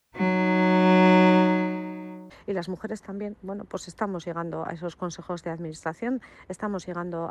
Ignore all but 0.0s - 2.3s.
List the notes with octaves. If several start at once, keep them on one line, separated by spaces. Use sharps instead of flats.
F#3 D#4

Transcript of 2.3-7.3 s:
y las mujeres también, bueno, pues estamos llegando a esos consejos de administración, estamos llegando